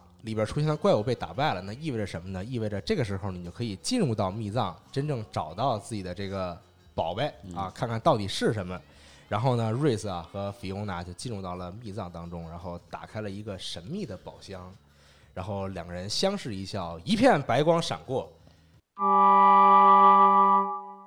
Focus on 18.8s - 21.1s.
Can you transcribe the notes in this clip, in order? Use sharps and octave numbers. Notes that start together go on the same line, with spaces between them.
G3 G#5 B5 D6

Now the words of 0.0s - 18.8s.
里边出现的怪物被打败了，那意味着什么呢？意味着这个时候你就可以进入到密藏，真正找到自己的这个宝贝啊，看看到底是什么。然后呢，瑞斯啊和菲欧娜就进入到了密藏当中，然后打开了一个神秘的宝箱，然后两个人相视一笑，一片白光闪过，